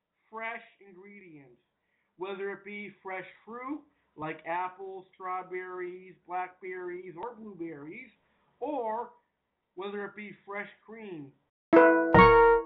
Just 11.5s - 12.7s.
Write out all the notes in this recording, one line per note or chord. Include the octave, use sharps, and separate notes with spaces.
E4 B4
D1 A#4 A#5 C#6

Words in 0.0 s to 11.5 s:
fresh ingredients, whether it be fresh fruit like apples, strawberries, blackberries, or blueberries, or whether it be fresh cream